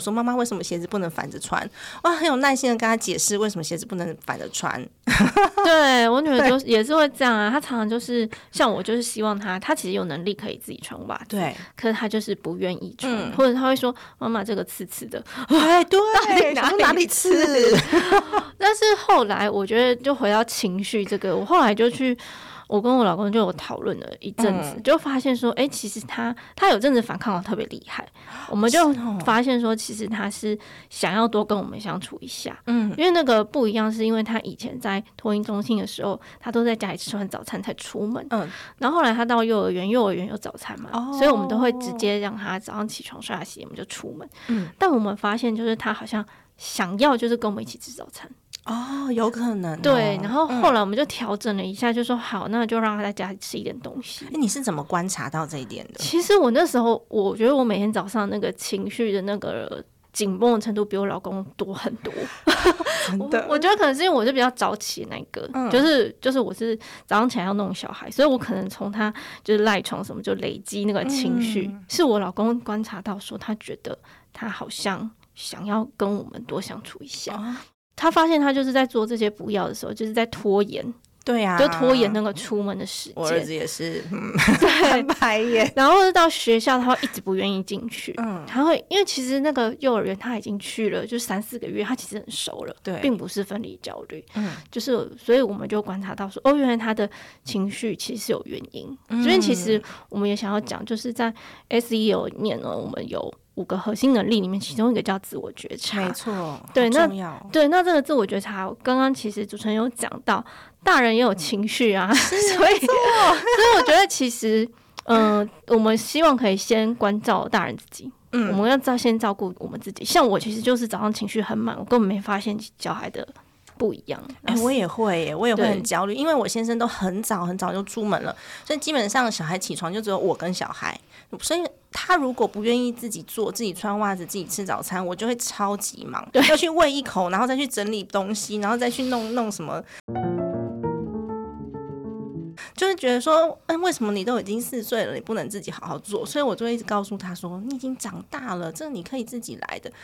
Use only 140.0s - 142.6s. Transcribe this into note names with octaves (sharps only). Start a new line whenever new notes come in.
A#2
F#5
F3
C#4 E5
A#2
A#2
E3 A#4
D2
G#4
A3
A3 A4
D2
C#3
C#3 A4
C#3
A3
C#3
E3